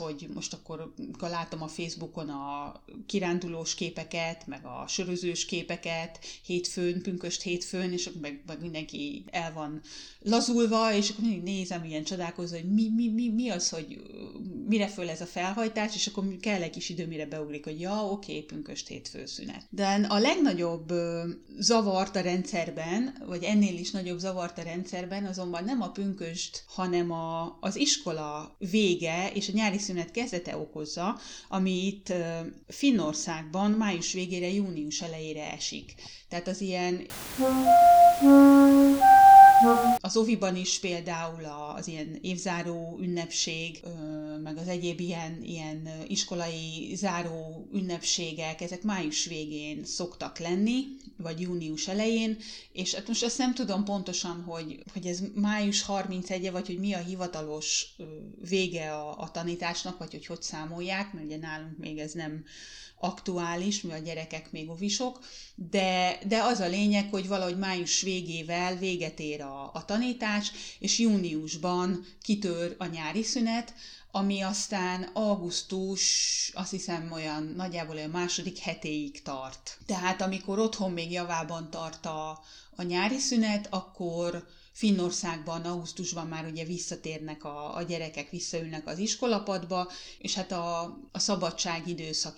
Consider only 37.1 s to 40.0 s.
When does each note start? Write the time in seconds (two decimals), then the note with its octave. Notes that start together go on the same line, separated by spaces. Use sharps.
37.38 C4
37.65 F5
38.21 C#4
39.00 G5
39.61 A#3
39.76 F#5